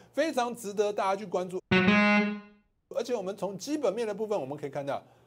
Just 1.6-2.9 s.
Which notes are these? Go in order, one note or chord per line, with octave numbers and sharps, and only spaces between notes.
F#3
G#3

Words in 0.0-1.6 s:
非常值得大家去关注。